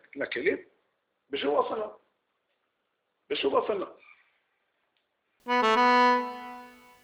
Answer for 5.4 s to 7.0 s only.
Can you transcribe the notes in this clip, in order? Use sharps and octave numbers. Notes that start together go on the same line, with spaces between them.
B3
A3
B3